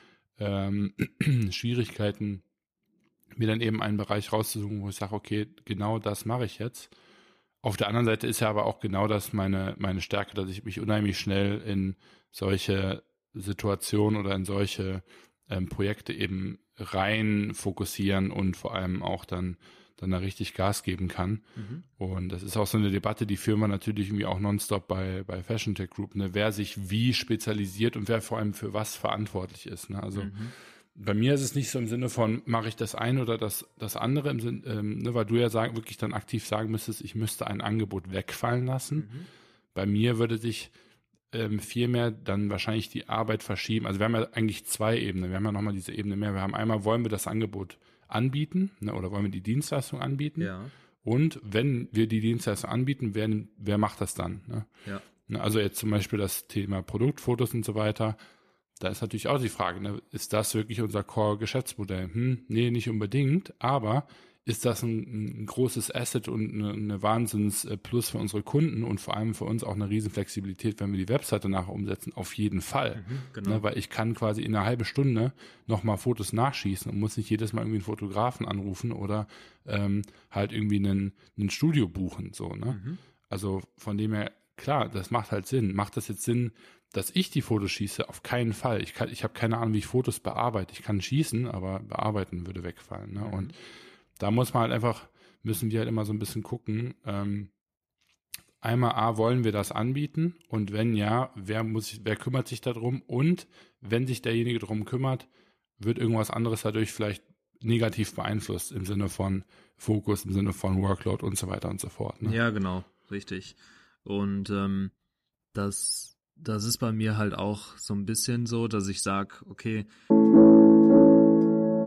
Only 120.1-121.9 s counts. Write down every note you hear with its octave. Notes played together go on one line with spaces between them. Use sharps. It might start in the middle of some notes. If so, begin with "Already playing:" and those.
Already playing: E3 A3 C#4
E3 A3 C#4
E3 A3 C#4